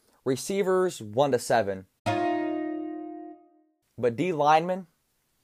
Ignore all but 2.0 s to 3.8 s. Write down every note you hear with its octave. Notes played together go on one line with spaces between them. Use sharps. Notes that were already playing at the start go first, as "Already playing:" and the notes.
D#4 F4 C#5